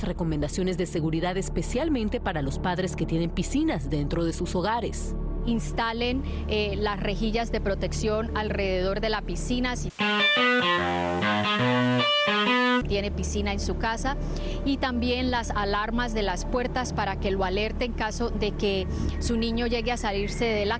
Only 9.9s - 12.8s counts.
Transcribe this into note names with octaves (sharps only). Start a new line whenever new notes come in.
G#3
D5
B3
F3
F2
G#2
G#3
B2
D5
G#3
B3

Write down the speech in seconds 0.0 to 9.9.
recomendaciones de seguridad especialmente para los padres que tienen piscinas dentro de sus hogares instalen eh, las rejillas de protección alrededor de la piscina si